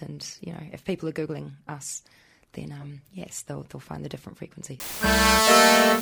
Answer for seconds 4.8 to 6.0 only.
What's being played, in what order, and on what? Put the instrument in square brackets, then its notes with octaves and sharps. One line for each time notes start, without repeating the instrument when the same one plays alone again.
[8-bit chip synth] C2 G3 G6 [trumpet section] A3
[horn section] G3 A#3 A4 [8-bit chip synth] D#5 E6